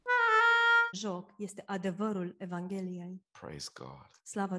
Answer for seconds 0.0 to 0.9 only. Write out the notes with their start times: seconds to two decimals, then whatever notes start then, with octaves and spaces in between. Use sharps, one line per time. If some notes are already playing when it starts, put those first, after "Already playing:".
0.08 B4
0.19 A#4
0.29 A4
0.41 A#4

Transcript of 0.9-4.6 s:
joc este adevărul Evangheliei. Praise God. Slavă